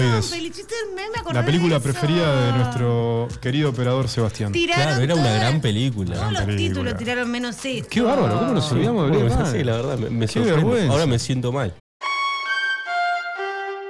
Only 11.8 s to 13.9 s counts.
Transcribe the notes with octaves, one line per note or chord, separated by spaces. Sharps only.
C#6
G6
F5
G4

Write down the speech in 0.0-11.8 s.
droides. Felicito, me- La película de eso. preferida de nuestro querido operador Sebastián. Tiraron Claro, era una todas- gran película. Todos los película. títulos tiraron menos esto. Qué bárbaro, ¿cómo nos olvidamos de Bueno, sí, la verdad, me, me Qué. Ahora me siento mal.